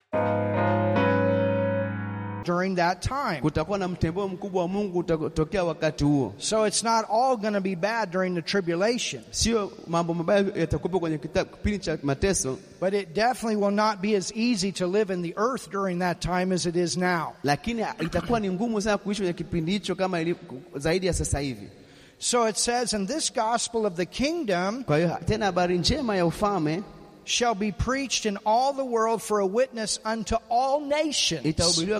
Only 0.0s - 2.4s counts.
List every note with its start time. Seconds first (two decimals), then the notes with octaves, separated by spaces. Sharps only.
0.13 G#2 F3 B3 F4 D#5
0.54 G#2 F3 G#3 C#5
0.95 G#2 F#3 C#4 F#4 B4